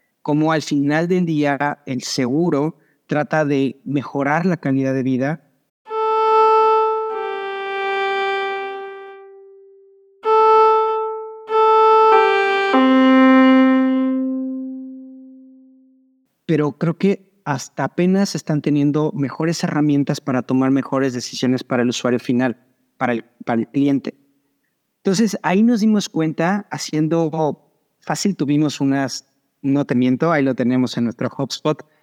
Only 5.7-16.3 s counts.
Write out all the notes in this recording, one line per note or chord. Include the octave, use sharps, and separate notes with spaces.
A4
G4
A4
A4
G4
C4